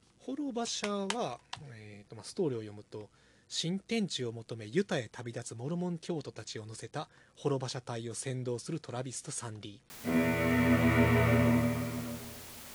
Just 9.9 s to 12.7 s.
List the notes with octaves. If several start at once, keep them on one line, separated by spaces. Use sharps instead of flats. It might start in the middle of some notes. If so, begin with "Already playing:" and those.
E2 A#2